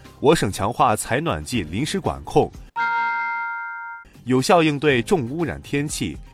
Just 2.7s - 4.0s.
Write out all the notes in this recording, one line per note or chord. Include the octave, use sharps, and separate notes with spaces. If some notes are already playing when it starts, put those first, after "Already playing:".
A#5 F6 G6 C7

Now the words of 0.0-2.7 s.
我省强化采暖季临时管控，